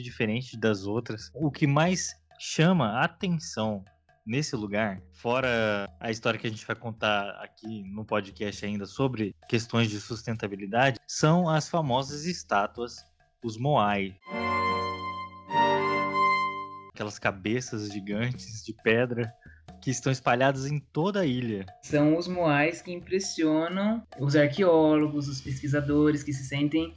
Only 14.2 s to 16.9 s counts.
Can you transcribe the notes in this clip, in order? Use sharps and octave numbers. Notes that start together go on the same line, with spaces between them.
F#2 F#3 A#3 D4 C6
G2 D3 G3 A#3 D4 A#5
C6
C6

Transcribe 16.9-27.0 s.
aquelas cabeças gigantes de pedra que estão espalhados em toda a ilha. São os moais que impressionam os arqueólogos, os pesquisadores que se sentem